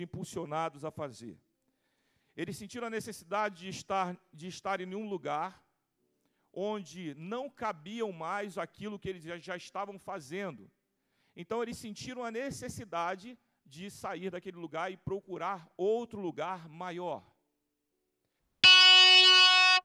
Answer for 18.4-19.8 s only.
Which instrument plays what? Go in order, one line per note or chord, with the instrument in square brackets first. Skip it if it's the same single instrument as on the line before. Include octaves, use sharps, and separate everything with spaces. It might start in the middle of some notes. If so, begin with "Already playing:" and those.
[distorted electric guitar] F#4